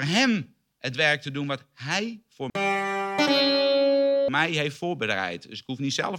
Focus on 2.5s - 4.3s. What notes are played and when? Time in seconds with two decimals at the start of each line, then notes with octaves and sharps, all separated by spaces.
2.55 G3
3.18 D4
3.27 C#4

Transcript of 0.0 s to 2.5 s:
Hem het werk te doen wat Hij voor